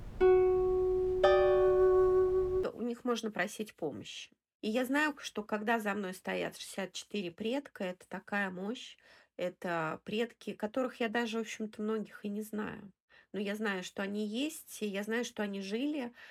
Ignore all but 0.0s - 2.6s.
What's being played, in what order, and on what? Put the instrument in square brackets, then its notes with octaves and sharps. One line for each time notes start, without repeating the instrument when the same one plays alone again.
[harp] F#4
[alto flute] F#4 [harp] D5 G5 D#6